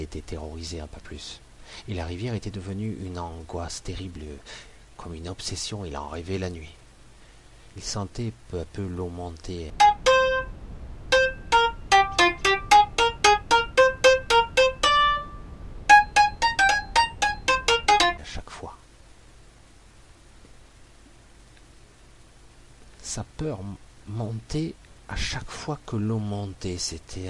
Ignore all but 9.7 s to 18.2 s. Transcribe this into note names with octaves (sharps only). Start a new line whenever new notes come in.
G#4
C5
C5
A#4
G4
F4
G4
G#4
A#4
G#4
A#4
C5
C5
A#4
C5
D5
G#5
G#5
A#5
G5
G#5
A#5
G#5
C5
A#4
G#4
F4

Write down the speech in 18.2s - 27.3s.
à chaque fois. Sa peur montait à chaque fois que l'eau montait, c'était